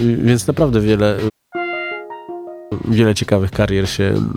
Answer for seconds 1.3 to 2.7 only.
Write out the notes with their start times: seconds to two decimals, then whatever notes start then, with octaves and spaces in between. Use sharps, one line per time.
1.55 F4 F5
1.73 D#5
1.91 G#4
2.10 A#5
2.29 F4
2.47 D#5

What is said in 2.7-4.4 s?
wiele ciekawych karier się,